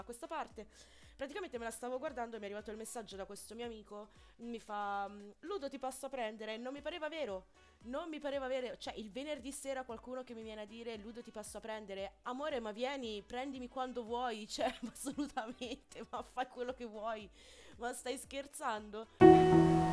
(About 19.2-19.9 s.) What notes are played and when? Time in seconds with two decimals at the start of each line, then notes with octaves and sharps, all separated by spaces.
19.21 E2 F#4
19.52 E2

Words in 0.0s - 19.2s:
A questa parte, praticamente me la stavo guardando e mi è arrivato il messaggio da questo mio amico. Mi fa, "Mm, Ludo ti passo a prendere. Non mi pareva vero, non mi pareva vero. Cioè, il venerdì sera qualcuno che mi viene a dire, Ludo ti passo a prendere. Amore, ma vieni, prendimi quando vuoi. Cioè, assolutamente, ma fai quello che vuoi. Ma stai scherzando?